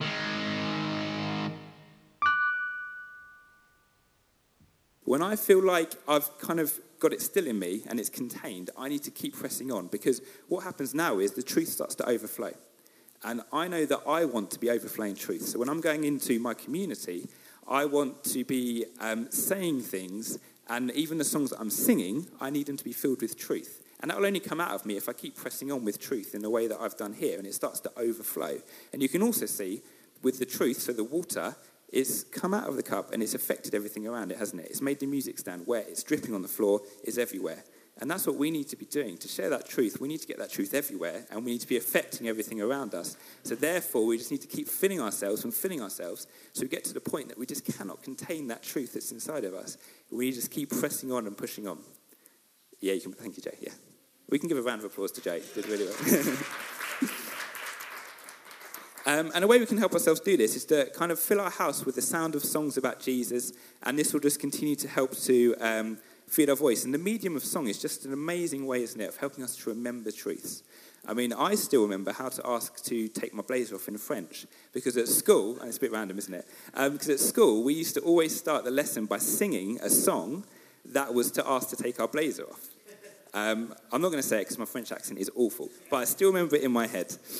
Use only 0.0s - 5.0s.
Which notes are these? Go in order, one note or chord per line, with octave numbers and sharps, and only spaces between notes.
D#3 G#3
D6 F#6